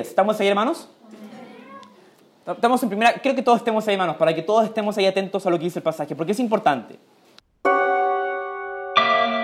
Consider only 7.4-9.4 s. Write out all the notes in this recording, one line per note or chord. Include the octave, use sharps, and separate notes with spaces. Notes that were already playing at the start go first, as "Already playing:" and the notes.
G4 C#5 F#5
A#3 E5 D6